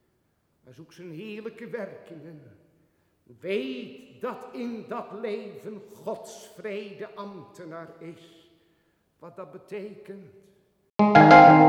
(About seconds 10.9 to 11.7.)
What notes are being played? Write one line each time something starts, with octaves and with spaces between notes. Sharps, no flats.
G#3
D#3 F5 G#5
C4 F5 G#5
D#3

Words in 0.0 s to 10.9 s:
maar zoek zijn heerlijke werkingen. Weet dat in dat leven Gods vrede ambtenaar is. Wat dat betekent,